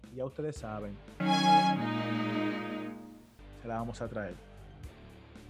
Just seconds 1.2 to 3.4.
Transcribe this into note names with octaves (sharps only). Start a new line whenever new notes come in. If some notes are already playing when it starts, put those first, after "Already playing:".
Already playing: D#3 F#3 C#4
G#5
A#2 G#3 D#4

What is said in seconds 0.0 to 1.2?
ya ustedes saben,